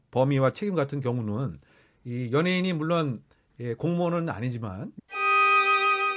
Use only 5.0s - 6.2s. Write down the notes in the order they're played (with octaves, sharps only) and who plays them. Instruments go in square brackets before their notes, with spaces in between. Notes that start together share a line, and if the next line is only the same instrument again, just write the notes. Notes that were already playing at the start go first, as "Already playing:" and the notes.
[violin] G4 D#6